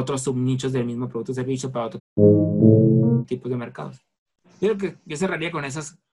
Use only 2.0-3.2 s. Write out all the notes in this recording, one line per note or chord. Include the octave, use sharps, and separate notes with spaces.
G#2 E3
A2 C3
A#3